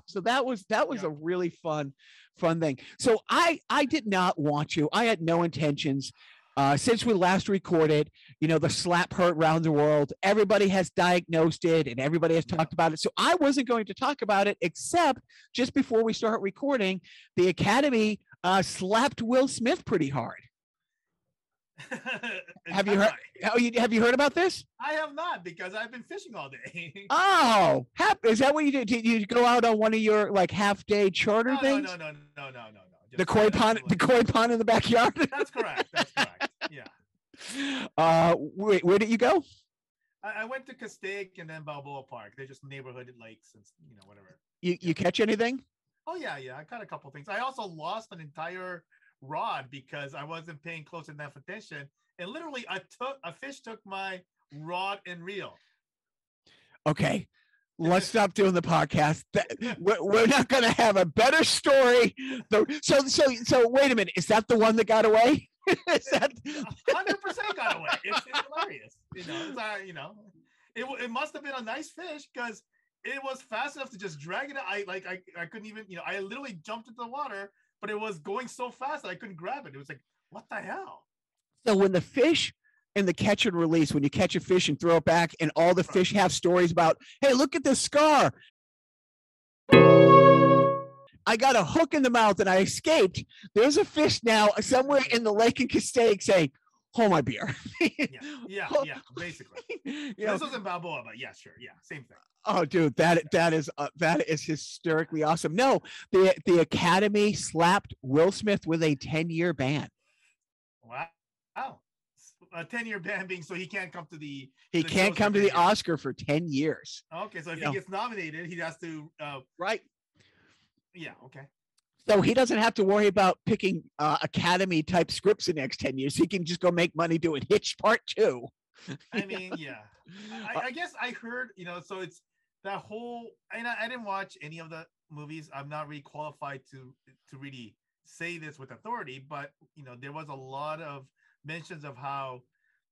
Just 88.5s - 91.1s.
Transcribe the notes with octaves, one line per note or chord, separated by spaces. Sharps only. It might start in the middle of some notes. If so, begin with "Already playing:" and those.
C3 E3 C4 E4 G4 A#4 C#5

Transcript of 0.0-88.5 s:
So that was that was Yeah. a really fun, fun thing. So I I did not want you. I had no intentions. Uh, since we last recorded, you know, the slap hurt around the world. Everybody has diagnosed it and everybody has talked about it. So I wasn't going to talk about it, except just before we start recording, the Academy uh, slapped Will Smith pretty hard. Have you heard? Oh, you, have you heard about this? I have not because I've been fishing all day. Oh, is that what you did? Did you go out on one of your like half day charter no, things? no, no, no, no, no, no. The koi pond, the koi pond in the backyard. That's correct. That's correct. Yeah. Uh, wait, where did you go? I, I went to Castaic and then Balboa Park. They're just neighborhood lakes and you know whatever. You you catch anything? Oh yeah, yeah. I caught a couple things. I also lost an entire rod because I wasn't paying close enough attention. And literally, I took a fish took my rod and reel. Okay, let's stop doing the podcast. We're, we're not going to have a better story. So so so wait a minute. Is that the one that got away? is that? Hundred percent got away. It's, it's hilarious. You know, it's uh, you know, it it must have been a nice fish because it was fast enough to just drag it. out. I like I I couldn't even you know I literally jumped into the water, but it was going so fast that I couldn't grab it. It was like what the hell? So when the fish in the catch and release, when you catch a fish and throw it back, and all the fish have stories about, hey, look at this scar.